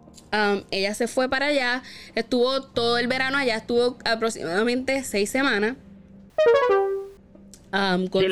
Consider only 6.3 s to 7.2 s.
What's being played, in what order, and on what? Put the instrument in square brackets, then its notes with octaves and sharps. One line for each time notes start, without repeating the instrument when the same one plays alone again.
[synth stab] D#5
A#4
C#5
B4
G4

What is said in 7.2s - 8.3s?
Um, con